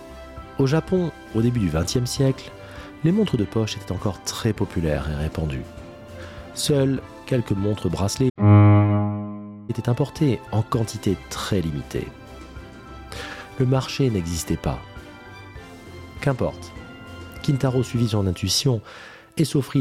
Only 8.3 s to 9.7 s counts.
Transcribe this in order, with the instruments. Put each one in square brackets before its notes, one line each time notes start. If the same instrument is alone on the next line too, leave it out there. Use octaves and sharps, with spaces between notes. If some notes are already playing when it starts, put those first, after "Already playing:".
[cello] G#2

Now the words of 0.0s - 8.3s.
Au Japon, au début du XXe siècle, les montres de poche étaient encore très populaires et répandues. Seules quelques montres bracelets